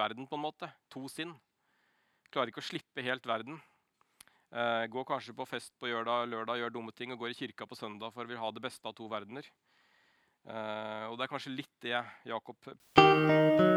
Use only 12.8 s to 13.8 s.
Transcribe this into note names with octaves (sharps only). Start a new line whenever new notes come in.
D#3 G4
D#4
F#3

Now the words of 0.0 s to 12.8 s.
verden. på en måte. To sinn. Klarer ikke å slippe helt verden. Eh, går kanskje på fest på lørdag, lørdag, gjør dumme ting og går i kirka på søndag for å vil ha det beste av to verdener. Uh, og Det er kanskje litt det Jakob